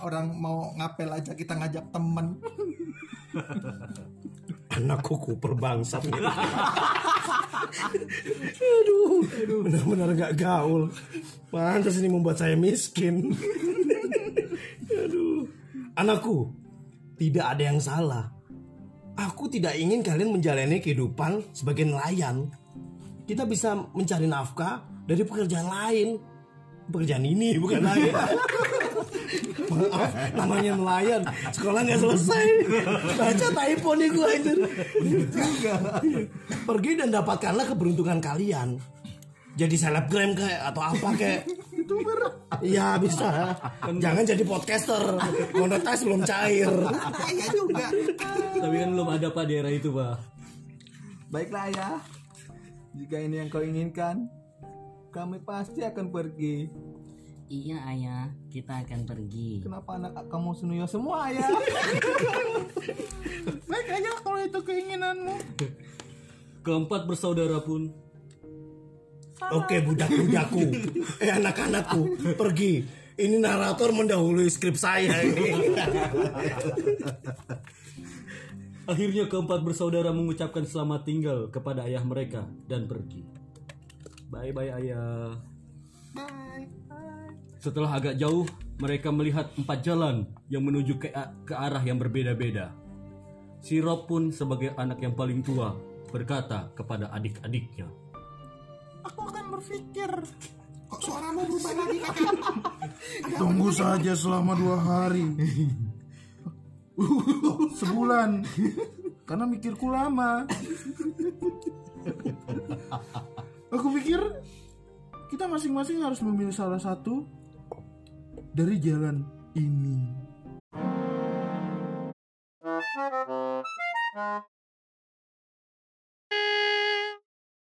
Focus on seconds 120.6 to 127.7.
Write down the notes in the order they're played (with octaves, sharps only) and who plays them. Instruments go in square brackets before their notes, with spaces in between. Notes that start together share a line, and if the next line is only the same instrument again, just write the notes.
[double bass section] D#3 F3 F#3 A3 A#3 C4
[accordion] E3
A5
C#4
C4
C3
E6
F5
A#5
G#3
[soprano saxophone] G#4